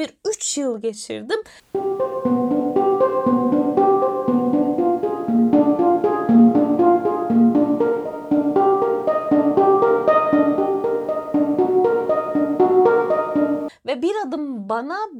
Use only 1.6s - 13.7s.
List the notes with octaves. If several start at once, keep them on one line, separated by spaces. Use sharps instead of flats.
G4
C5
B3
D4
G4
C5
B3
D4
G4
C5
B3
D4
F4
G#4
A#3
D4
F4
G#4
A#3
D4
F4
G#4
A#3
D4
A#4
D#5
D4
G4
A#4
D#5
D4
G4
A#4
D#5
D4
G4
A#4
D#5
D4
F#4
A#4
D#5
D4
F#4
A#4
D#5
D4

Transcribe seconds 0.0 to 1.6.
bir 3 yıl geçirdim